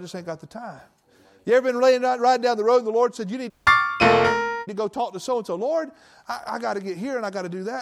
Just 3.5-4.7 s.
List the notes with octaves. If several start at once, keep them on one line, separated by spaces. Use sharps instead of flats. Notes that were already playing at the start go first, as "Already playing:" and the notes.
C#6 D6 F6 A6 C7
F1 A3 A#3 F4 D#7
A#4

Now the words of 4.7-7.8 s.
to go talk to so and so. Lord, I, I got to get here and I got to do that.